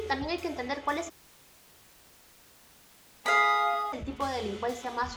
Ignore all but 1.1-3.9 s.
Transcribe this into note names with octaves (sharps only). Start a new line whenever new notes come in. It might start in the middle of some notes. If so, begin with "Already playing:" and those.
G#4 F5 B5 D#6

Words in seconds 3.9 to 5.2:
el tipo de delincuencia más